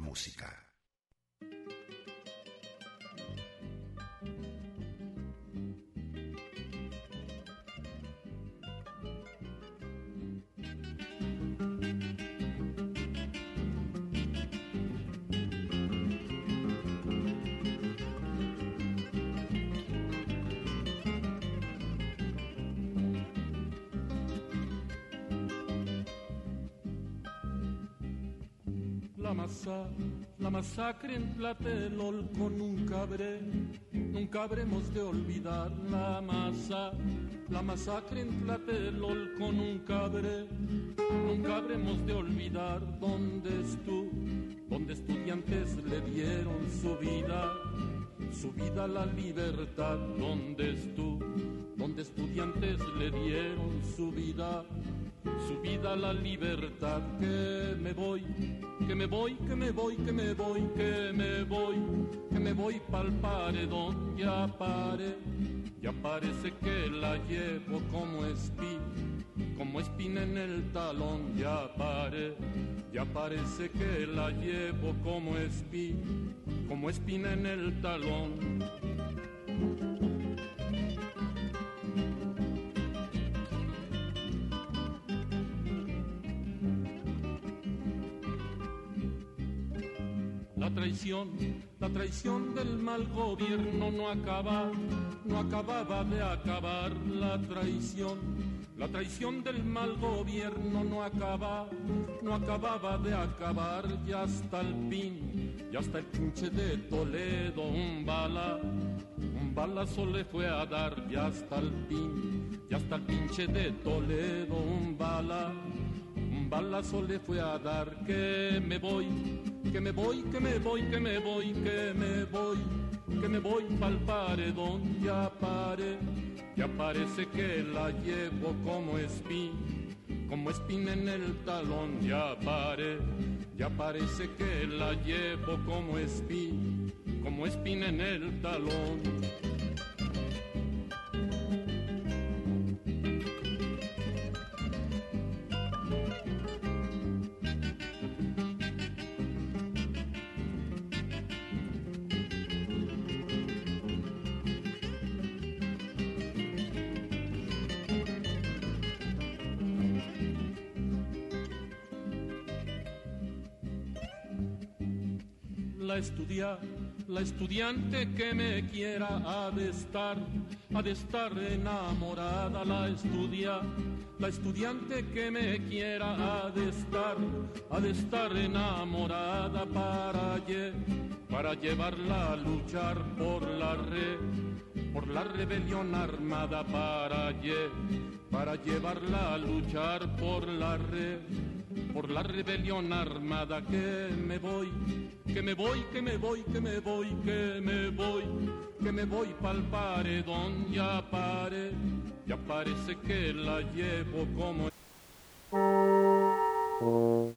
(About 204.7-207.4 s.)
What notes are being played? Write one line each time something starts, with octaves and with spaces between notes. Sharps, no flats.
G3 G4 A4 A#5
A#2